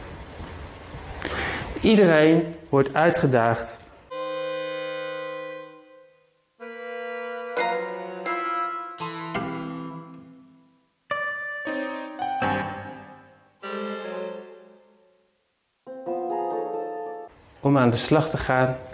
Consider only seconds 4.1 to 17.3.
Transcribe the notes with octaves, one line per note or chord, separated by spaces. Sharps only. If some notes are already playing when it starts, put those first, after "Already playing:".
D#3 B4 C5
A#3 B4
F3 F#3 B4 F5 A#5
E4 F4 F5
E3 A4 A5 C6
C4 G4 B4 F5 B5
D5
C4 D#4 C#5
F#5 G5
G#1 G2 C4 G#5
G3 G#3 A4 C5
F#3
C4
F3 B3 E6
G#4 A5 A#5
D#4 A4 C#5
A4 D#6 E6
D5